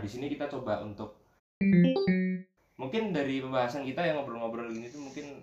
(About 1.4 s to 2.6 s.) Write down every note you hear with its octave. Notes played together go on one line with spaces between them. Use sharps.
G3
F3
C4
G4
F#3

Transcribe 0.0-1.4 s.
di sini kita coba untuk